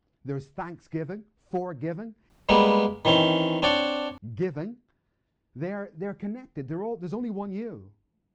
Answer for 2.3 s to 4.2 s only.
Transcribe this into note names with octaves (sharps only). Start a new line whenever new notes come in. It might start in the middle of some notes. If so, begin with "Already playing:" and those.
G3 G#3 A#3 B3
D#3 E3 C4 C#4
C4 D4 C#5 D5 F#5